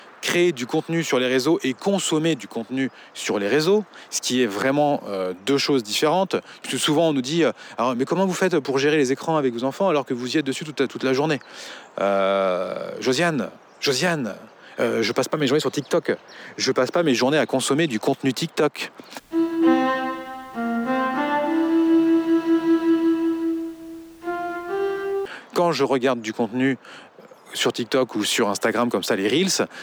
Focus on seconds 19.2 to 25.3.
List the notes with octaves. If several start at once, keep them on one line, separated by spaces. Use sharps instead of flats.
E4
C4
A#3
C4
D4
E4
F4
G4